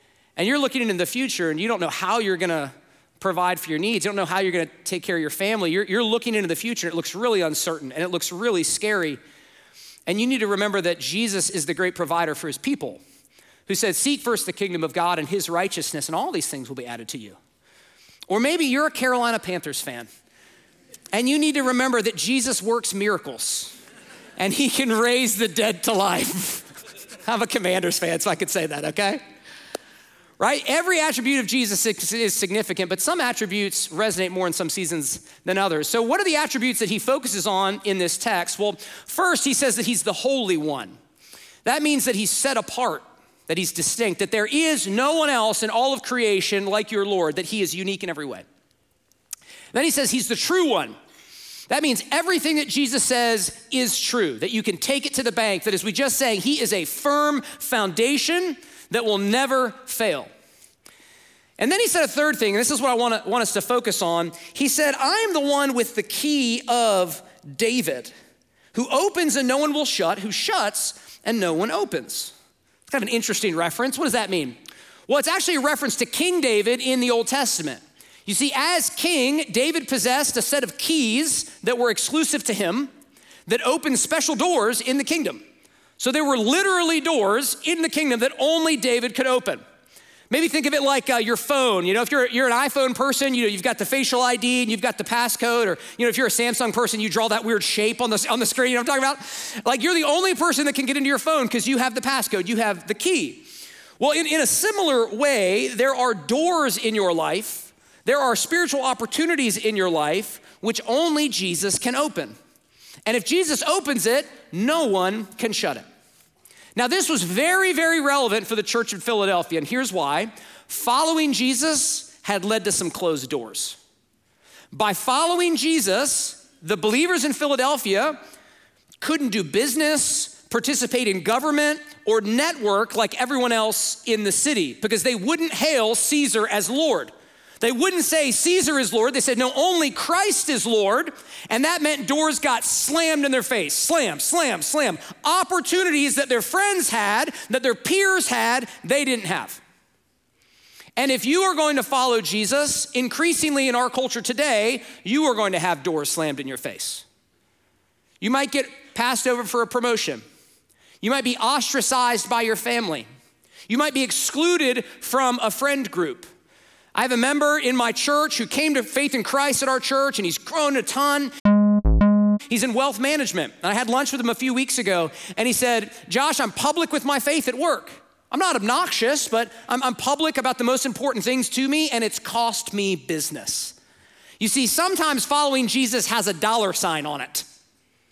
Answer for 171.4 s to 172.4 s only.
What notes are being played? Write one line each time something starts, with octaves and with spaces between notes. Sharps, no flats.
G#3
A1
G#3